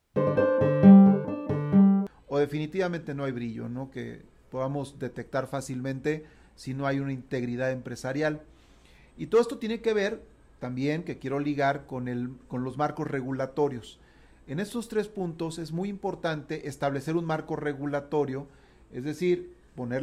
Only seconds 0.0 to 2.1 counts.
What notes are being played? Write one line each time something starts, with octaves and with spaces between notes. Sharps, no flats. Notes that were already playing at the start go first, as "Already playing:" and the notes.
D3 C5
D5
D4 C5
D3
G3
D3
D4
D3
G3